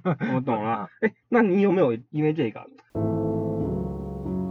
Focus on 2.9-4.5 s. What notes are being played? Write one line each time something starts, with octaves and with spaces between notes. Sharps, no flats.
G#1 G#2 E3 A3
C#2 C#3 F#3
F#2 C#3 F#3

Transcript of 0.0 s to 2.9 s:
我懂了啊。哎，那你有没有因为这个